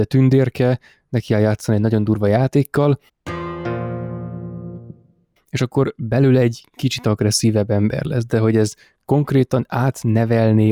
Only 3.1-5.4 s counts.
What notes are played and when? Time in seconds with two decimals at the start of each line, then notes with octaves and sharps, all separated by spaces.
3.27 E2 F3
3.65 A#2 F4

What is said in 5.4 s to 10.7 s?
és akkor belül egy kicsit agresszívebb ember lesz, de hogy ez konkrétan átnevelné